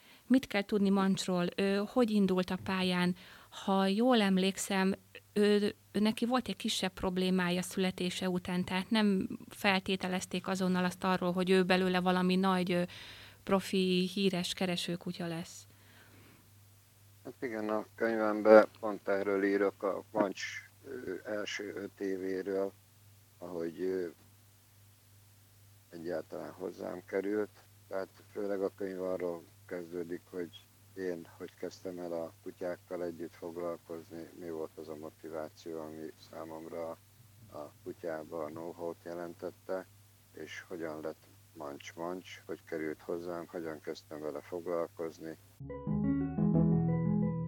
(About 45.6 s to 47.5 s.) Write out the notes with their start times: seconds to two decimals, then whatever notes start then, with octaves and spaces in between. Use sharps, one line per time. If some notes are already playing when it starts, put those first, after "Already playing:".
Already playing: C#2 C#3
45.70 B4
45.87 D#2 D#3 G#3
46.04 C#4
46.21 F#4
46.37 E2 E3 G#3
46.54 E2 E3 G#3
46.72 B2 F#4
46.88 B4
47.05 G#3
47.22 B4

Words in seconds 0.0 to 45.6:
Mit kell tudni Mancsról? Ő hogy indult a pályán? Ha jól emlékszem, ő, ő neki volt egy kisebb problémája születése után, tehát nem feltételezték azonnal azt arról, hogy ő belőle valami nagy profi, híres keresőkutya lesz. Hát igen, a könyvemben pont erről írok a Mancs első öt évéről, ahogy egyáltalán hozzám került. Tehát főleg a könyv arról kezdődik, hogy én hogy kezdtem el a kutyákkal együtt foglalkozni, mi volt az a motiváció, ami számomra a kutyába a know-how-t jelentette, és hogyan lett mancs-mancs, hogy került hozzám, hogyan kezdtem vele foglalkozni,